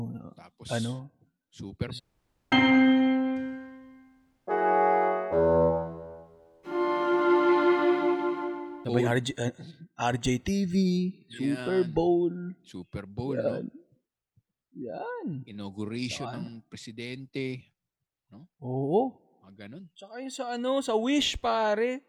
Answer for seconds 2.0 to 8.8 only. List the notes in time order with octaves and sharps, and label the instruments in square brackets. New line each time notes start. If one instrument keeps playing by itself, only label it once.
[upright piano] C4 C7 G7
[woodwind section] F#3 A#3 E4 F#4 G#4
E2
[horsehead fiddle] D4 F4